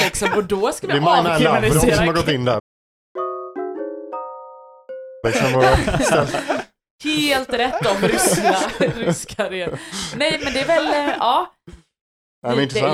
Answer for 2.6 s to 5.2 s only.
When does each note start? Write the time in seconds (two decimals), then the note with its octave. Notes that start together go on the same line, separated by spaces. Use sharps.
3.15 F#4 C5 D#5 E5 C#6 D#6
3.56 D4 F#4 G#4 F5 E6
3.75 D#4 E4 G#4 C5 C#5
4.12 C5 D5 F#5 A#5 D#6
4.89 C5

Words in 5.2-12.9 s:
liksom. Och, helt rätt om ryska, ryska regering. Nej men det är väl, eh, ja. Ja, men intressant.